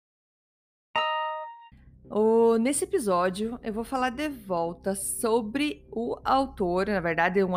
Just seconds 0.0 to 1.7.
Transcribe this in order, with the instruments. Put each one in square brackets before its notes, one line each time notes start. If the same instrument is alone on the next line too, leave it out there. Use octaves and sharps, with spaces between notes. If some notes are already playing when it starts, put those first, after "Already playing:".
[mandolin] D#5 E6 [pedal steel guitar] A#5